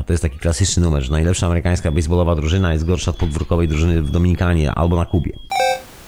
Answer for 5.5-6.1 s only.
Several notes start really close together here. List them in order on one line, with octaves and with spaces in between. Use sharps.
G5 F#5 C5